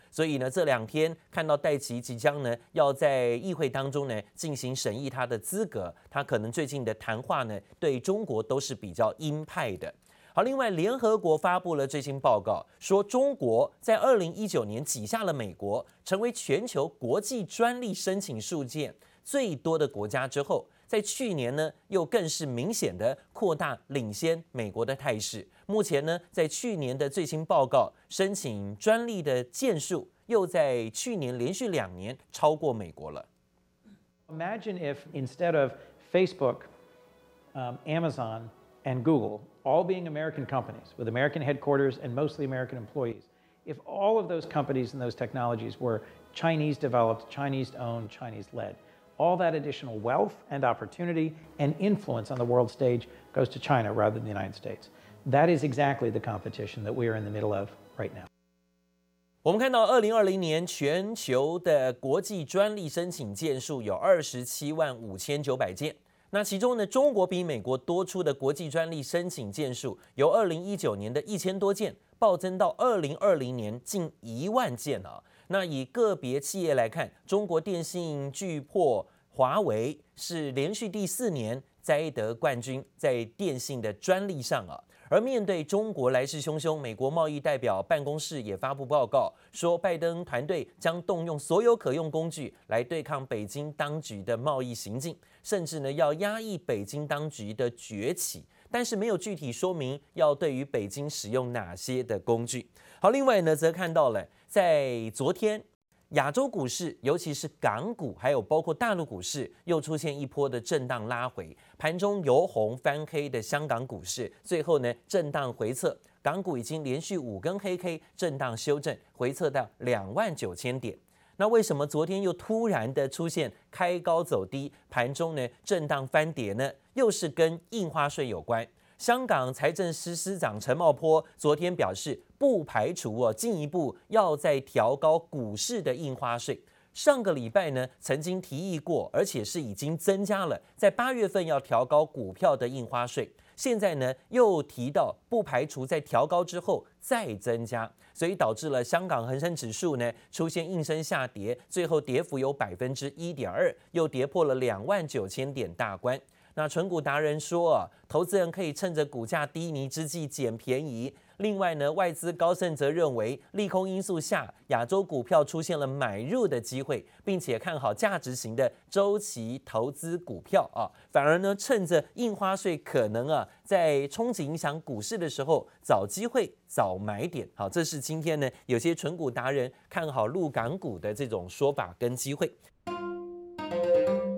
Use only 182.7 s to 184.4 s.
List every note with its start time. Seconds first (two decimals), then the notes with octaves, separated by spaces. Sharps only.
182.87 F4
183.58 D#4
183.71 F3
183.83 F3
183.94 D#3
184.07 G3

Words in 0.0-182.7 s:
所以呢，这两天看到戴琪即将呢要在议会当中呢进行审议他的资格，他可能最近的谈话呢对中国都是比较鹰派的。好，另外联合国发布了最新报告，说中国在二零一九年挤下了美国，成为全球国际专利申请数件最多的国家之后。在去年呢，又更是明显的扩大领先美国的态势。目前呢，在去年的最新报告，申请专利的件数又在去年连续两年超过美国了。Imagine if instead of Facebook, um, Amazon, and Google all being American companies with American headquarters and mostly American employees, if all of those companies and those technologies were Chinese developed, Chinese owned, Chinese led. all that additional wealth and opportunity and influence on the world stage goes to China rather than the United States. That is exactly the competition that we are in the middle of right now. 我们看到，二零二零年全球的国际专利申请件数有二十七万五千九百件。那其中呢，中国比美国多出的国际专利申请件数，由二零一九年的一千多件暴增到二零二零年近一万件啊。那以个别企业来看，中国电信巨破华为是连续第四年摘得冠军，在电信的专利上啊。而面对中国来势汹汹，美国贸易代表办公室也发布报告说，拜登团队将动用所有可用工具来对抗北京当局的贸易行径，甚至呢要压抑北京当局的崛起。但是没有具体说明要对于北京使用哪些的工具。好，另外呢，则看到了在昨天亚洲股市，尤其是港股，还有包括大陆股市，又出现一波的震荡拉回。盘中由红翻黑的香港股市，最后呢震荡回测，港股已经连续五根黑 K 震荡修正，回测到两万九千点。那为什么昨天又突然的出现开高走低，盘中呢震荡翻跌呢？又是跟印花税有关。香港财政司司长陈茂波昨天表示，不排除哦进一步要再调高股市的印花税。上个礼拜呢曾经提议过，而且是已经增加了，在八月份要调高股票的印花税。现在呢，又提到不排除在调高之后再增加，所以导致了香港恒生指数呢出现应声下跌，最后跌幅有百分之一点二，又跌破了两万九千点大关。那存股达人说啊，投资人可以趁着股价低迷之际捡便宜。另外呢，外资高盛则认为，利空因素下，亚洲股票出现了买入的机会，并且看好价值型的周期投资股票啊。反而呢，趁着印花税可能啊在冲击影响股市的时候，找机会早买点。好，这是今天呢有些存股达人看好陆港股的这种说法跟机会。